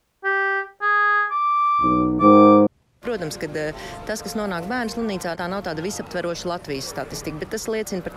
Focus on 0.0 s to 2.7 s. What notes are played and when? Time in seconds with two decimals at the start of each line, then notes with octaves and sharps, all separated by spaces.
0.24 G4
0.82 G#4
1.31 D6
1.81 B1
2.20 G#2 D#3 D6